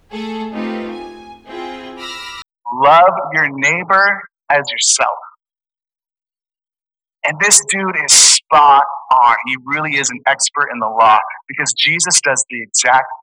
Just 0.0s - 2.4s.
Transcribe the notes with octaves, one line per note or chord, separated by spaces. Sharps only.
A3 G#4 A4
A3 C4 D#4 F4 G4 B4
G#5
C4 E4 F4 G#4 G5
B5 D6 E6 F6 A#6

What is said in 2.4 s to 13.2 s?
Love your neighbor as yourself. And this dude is spot on. He really is an expert in the law because Jesus does the exact